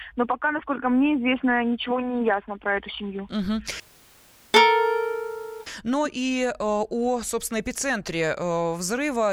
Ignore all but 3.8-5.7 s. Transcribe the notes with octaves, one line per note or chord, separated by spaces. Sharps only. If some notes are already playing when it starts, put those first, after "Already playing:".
A4 A#4